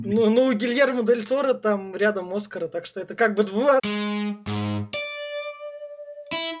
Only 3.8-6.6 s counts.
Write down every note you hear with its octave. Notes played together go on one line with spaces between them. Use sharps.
G#3
G#2
D5
E4